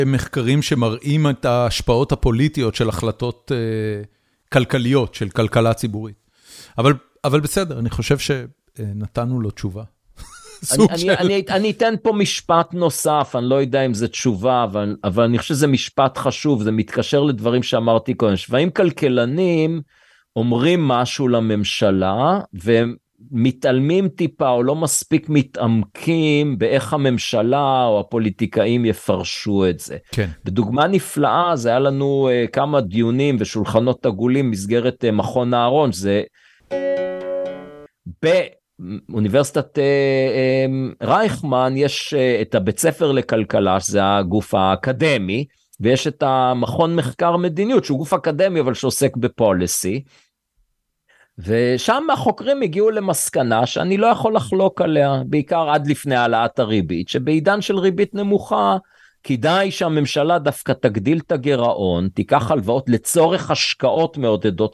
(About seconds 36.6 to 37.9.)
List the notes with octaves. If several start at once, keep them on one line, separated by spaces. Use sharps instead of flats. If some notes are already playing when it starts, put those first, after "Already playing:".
F#3 C#4
F#3
F#2
D3